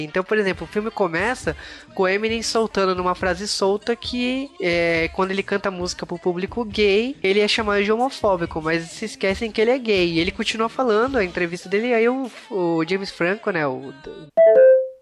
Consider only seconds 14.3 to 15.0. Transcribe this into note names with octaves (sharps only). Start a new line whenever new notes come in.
E5
A4
C5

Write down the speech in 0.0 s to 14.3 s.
Então, por exemplo, o filme começa com o Eminem soltando numa frase solta que é, quando ele canta música pro público gay, ele é chamado de homofóbico, mas se esquecem que ele é gay. E ele continua falando a entrevista dele, aí o, o James Franco, né, o D-